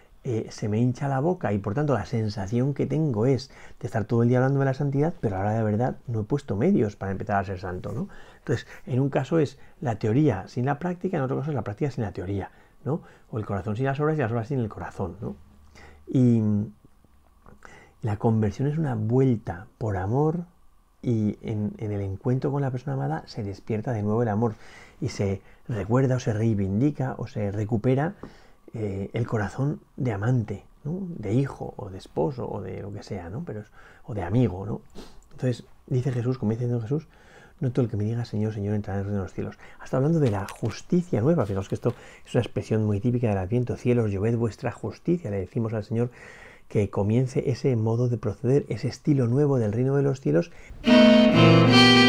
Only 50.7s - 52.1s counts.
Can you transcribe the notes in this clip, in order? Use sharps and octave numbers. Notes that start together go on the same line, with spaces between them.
A3 B3 D#4
A#2 E3 C4
B3 G4